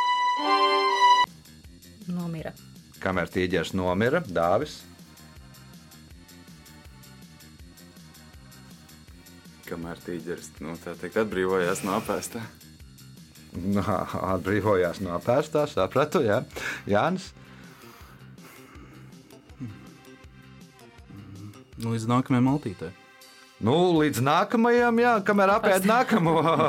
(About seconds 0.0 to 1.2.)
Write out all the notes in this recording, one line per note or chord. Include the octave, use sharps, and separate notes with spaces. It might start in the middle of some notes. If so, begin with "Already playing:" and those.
Already playing: B5
D4 G4 C6
B5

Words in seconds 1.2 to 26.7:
nomira. kamēr tīģeris nomira, dāvis. Kamēr tīģeris nu, tā teikt, atbrīvojās no apēstā. Nu, Atbrīvojās no pēstā, sapratu, jā. Jānis. Nu, līdz nākamajai maltītei. Nu, līdz nākamajam, jā, kamēr apēd nākamo,